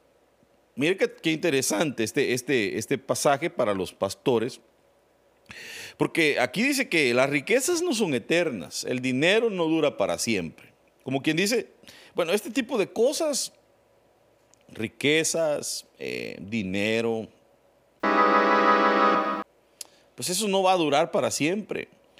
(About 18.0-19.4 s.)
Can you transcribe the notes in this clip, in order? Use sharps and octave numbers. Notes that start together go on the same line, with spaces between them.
G3 G#3 C#4 D#4 E4 B4